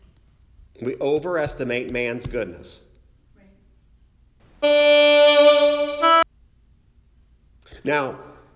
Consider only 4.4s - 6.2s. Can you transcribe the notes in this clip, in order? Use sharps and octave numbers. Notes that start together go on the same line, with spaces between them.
D4
E4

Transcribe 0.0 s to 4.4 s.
we overestimate man's goodness.